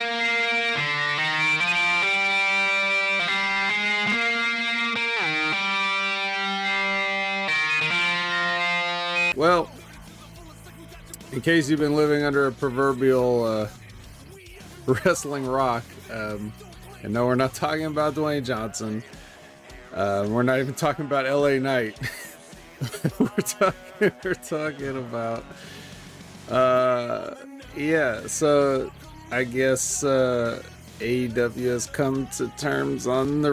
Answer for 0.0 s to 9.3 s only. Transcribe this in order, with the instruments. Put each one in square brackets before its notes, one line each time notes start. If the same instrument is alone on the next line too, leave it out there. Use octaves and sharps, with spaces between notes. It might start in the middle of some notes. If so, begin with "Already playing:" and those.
Already playing: [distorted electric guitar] A#3
[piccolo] C7
D7
[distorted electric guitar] D3 [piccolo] C7
[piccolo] C7
A#6
[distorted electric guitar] D#3 [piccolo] A#6
[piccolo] D7
[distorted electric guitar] F3 [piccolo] D7
[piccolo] D#7
D7
[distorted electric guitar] G3
F3
[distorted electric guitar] G3 [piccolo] C7
[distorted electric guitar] G#3
G#3
A#3
[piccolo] C7
[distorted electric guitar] A#3 [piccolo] D7
[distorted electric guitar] D#3
G3
[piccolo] C7
[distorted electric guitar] D#3 [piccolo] D7
[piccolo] D#7
[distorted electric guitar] D#3
[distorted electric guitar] F3 [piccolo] D7
[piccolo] A#6
C7
D#7